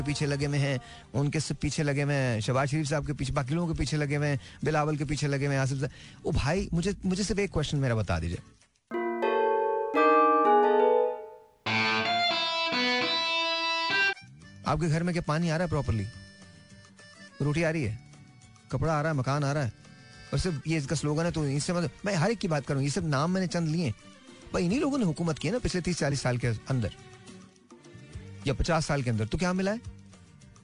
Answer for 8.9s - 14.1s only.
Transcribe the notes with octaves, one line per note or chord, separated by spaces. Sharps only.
A#3 F4
G4 A4 A#4 C#5 A5
D4 D#4 A#4 D#5 D6 G6
B3 G#4 G#5 F#6
A4 D#5 A5
B4
A2
F5
E4
B3
E4
G4